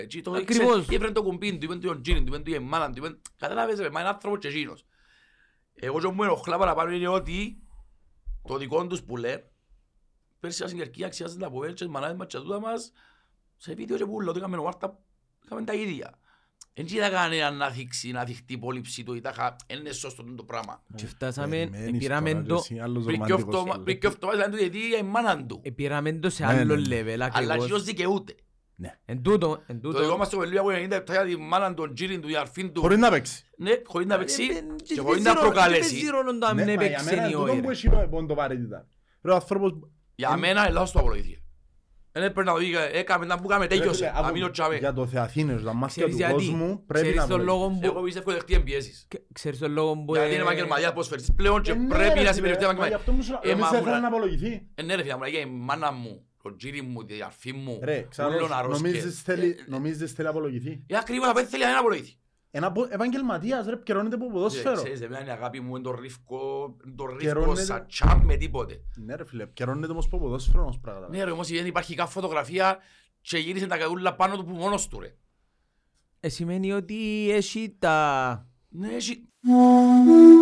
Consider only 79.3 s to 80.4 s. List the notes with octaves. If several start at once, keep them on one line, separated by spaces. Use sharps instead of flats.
B3
E4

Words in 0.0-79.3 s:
Και το Ακριβώς. ξέ- και έπαιρνε το κουμπίν του, είπεν του τον τζίνιν του, είπεν του η μάνα του, είπεν... Καταλάβες ρε, μα είναι άνθρωπος και εκείνος. Εγώ και μου ενοχλά παραπάνω είναι ότι το δικό τους που λένε πέρσι στην Κερκία αξιάζουν τα ποβέλ και τις μανάδες μας και τούτα μας σε βίντεο και πουλό, το είχαμε νοβάρτα, είχαμε τα ίδια. Εν είδα κανένα να δείξει, να δειχτεί υπόλοιψη του ή τάχα, είναι σωστό το πράγμα. Και φτάσαμε, Περιμένεις πήραμε τώρα, το, εσύ, άλλος Πριν και ρομαντικός αυτό- άλλος. πριν και αυτό ήταν του γιατί η μάνα του. πήραμε το σε Ναι, άλλο ναι, ναι. level Αλλά ακριβώς. εκείνος δικαιούται. Ναι. Εν τούτο, εν Το δικό τούτο, μας το βελίο από 90 λεπτά για τη μάνα του, τον τζίριν του, η αρφήν του. Χωρίς να παίξει. Ναι, χωρίς να παίξει Ε, και δεν χωρίς να παίζει ρόλο- προκαλέσει. δεν παίζει ρόλο το αν Ναι, είναι μα για παίξει μένα ή τούτο όχι, που ρε. έχει πο- πόντο βαρύτητα. Ρε, ο άνθρωπος... Για μένα Ελλάδος το απολογήθηκε. Δεν έπαιρνα το δίκαιο, έκαμε τα που κάμε, Ρε, τέλειωσε. φίλε, άκου, Να μείνω τσάμε. Για το Θεαθήνες, τα μάτια Ξέρεις του γιατί, κόσμου πρέπει ξέρεις να τον βλέπει. λόγο που, Εγώ πιστεύω ότι δεχτεί εμπιέσεις. και- ξέρεις τον λόγο που, Γιατί ε, είναι επαγγελματίας ποδοσφαιριστής πλέον και Ε, ναι, πρέπει ρε, να φίλε, συμπεριφθεί μα Γι' αυτό μου σου λέω, Ε, εμείς μα δεν μου θέλουμε να λέ- απολογηθεί. Ε, ναι ρε φίλε, μου λέγε η μάνα μου, το τζίρι μου, η αρφή μου, Ρε, ξέρω, ούλον αρρώσκες. νομίζεις θέλει- νομίζεις θέλει να απολογηθεί; Ε, ακριβώς, απ' θέλει να απολογηθεί. Ένα πο- επαγγελματίας, ρε, καιρώνεται από Ε, ποδόσφαιρο. Ξέρεις, εμένα είναι η αγάπη μου, είναι το ρίφκο, είναι το ρίφκο Καιρώνεται- σαν τσάμπ με τίποτε. Ναι, ρε, φίλε, καιρώνεται όμως από ποδόσφαιρο όμως πράγματα. Ναι ρε, όμως δεν υπάρχει καν φωτογραφία και γύρισε τα καδούλα πάνω του που μόνος του ρε. ε, σημαίνει ότι έχει τα... Ναι, έχει...